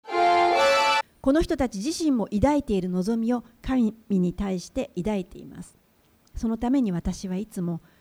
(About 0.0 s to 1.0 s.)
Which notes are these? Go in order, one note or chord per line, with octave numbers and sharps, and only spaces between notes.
F4 G#4 A4 F5 G5
C#5 E5 A5 D6 E6 F#6